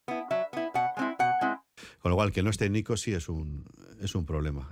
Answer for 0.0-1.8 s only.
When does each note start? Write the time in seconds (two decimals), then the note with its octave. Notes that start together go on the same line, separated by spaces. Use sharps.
0.08 B3 E4
0.31 F#3 E5
0.53 B3 E4
0.74 B2 F#5
0.97 G#3 C4 E4
1.19 B2 F#5
1.41 G#3 C4 E4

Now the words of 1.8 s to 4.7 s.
Con lo cual que no esté Nico sí es un, es un problema.